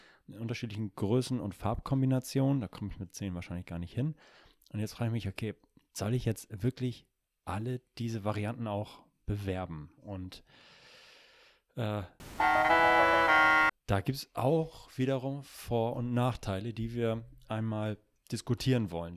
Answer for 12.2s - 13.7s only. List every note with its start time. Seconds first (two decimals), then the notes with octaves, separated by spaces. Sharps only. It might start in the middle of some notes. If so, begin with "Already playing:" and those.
12.40 D#3 F#5 A5
12.55 D#5 F#5
12.64 D#3
12.69 E3 E5 G#5
12.84 D#5 F#5
12.99 C#5 E5
13.13 C#5 E5
13.28 D#3 D#5 F#5